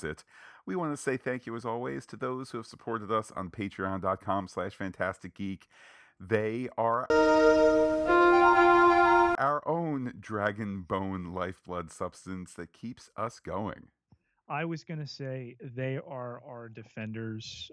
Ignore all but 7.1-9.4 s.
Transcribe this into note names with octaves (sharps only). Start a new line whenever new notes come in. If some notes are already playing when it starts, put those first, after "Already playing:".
Already playing: D#4 A#4
F4 C5
C5
G5
A#5
F4 G5
F5
G5
A#5